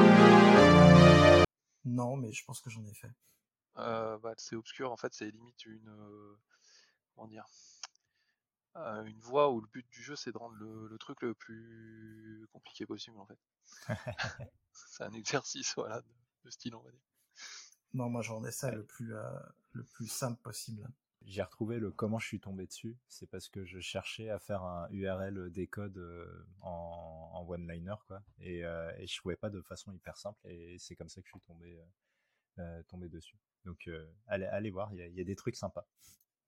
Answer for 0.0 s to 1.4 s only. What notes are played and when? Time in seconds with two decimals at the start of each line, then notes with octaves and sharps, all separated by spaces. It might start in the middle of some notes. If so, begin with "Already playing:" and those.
Already playing: A#2 F3 G#3 G4
0.15 G#4
0.55 F2 D3 F3 D5
0.94 D#5